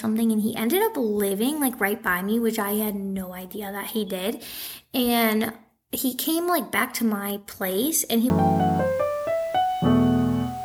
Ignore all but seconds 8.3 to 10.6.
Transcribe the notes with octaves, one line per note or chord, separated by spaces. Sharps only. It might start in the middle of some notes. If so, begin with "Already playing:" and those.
Already playing: F#2 E3 A3
G5
F#5
C5
D5
E5
F#5
E2 B2 A3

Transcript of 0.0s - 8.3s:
something and he ended up living like right by me, which I had no idea that he did. And he came like back to my place and he